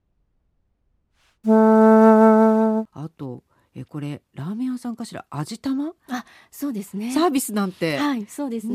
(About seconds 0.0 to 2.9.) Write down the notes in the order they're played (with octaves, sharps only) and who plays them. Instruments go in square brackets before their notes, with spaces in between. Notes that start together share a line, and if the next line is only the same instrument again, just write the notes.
[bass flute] A3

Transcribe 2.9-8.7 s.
あと、えーこれラーメン屋さんかしら？味玉？あ、そうですね。サービスなんて、はい、そうですね。